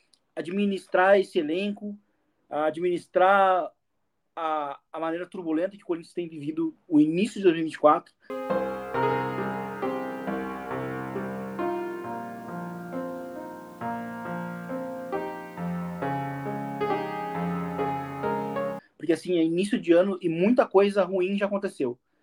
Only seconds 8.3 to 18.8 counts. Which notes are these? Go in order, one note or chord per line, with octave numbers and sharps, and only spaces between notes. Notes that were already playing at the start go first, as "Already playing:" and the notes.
Already playing: C4 G#4
C2 C5
C3 A#4
G#4
A#4
G3
C4 G4
C2
C3
G3
D#4 F4
A#2
F3
C4
D#4
A#2
F3
C4
D#4 G4
F2
C#3
G#3
G#4
D#4 G4
F2
C#3 G#4
G#3 A#4
C#5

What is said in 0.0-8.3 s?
administrar esse elenco, administrar a, a maneira turbulenta que o Corinthians tem vivido o início de 2024,